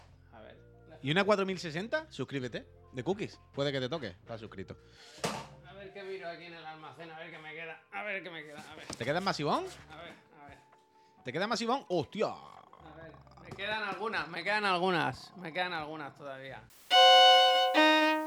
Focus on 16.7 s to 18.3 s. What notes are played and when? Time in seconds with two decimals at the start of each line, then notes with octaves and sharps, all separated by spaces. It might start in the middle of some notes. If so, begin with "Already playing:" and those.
16.91 C5 F#5
17.74 D#4